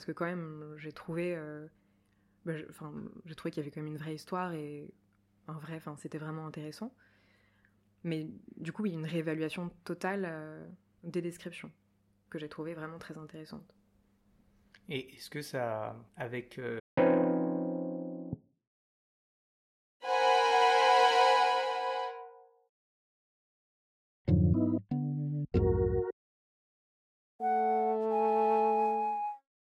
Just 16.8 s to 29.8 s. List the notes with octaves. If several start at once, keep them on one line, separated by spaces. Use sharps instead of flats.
F3 C4 C#4 D#4 B4
A#4 C5 F#5 G#5 B5
F2 G#2 D3 F3 F#3
B3 D#4 E4
D3 B3
B1 F2 G#2 F#4 A#4
A3 F#5
G#5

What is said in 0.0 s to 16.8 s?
que quand même, j'ai trouvé, euh, bah, enfin, j'ai trouvé qu'il y avait quand même une vraie histoire et un vrai, enfin, c'était vraiment intéressant. Mais du coup, il y a une réévaluation totale euh, des descriptions que j'ai trouvé vraiment très intéressante. Et est-ce que ça, avec